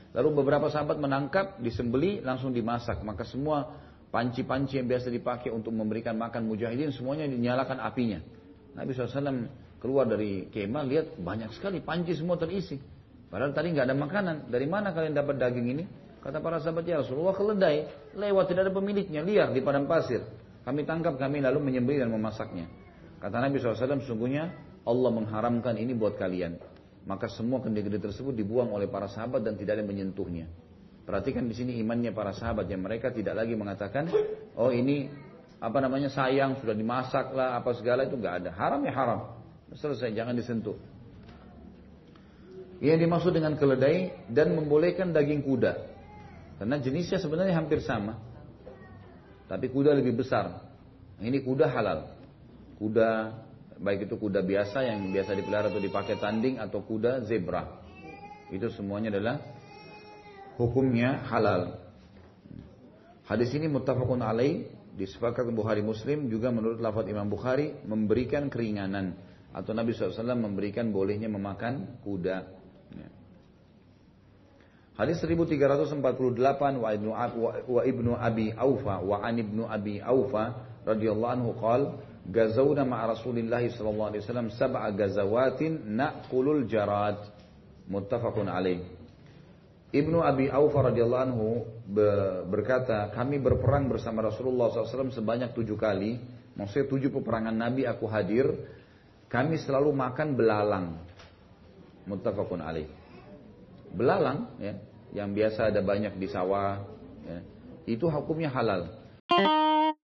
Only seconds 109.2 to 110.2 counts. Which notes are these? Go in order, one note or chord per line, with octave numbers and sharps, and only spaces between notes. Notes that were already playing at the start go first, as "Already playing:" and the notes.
F4
G3
D#4